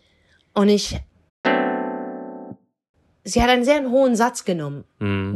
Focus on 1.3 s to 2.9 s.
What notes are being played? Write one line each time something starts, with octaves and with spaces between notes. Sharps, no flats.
F#3 A3 B3 C4 D4